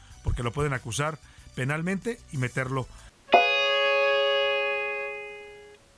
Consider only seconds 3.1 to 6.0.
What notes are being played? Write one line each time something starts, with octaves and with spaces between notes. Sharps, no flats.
G#4 B4 C#5 F5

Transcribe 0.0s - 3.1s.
porque lo pueden acusar penalmente y meterlo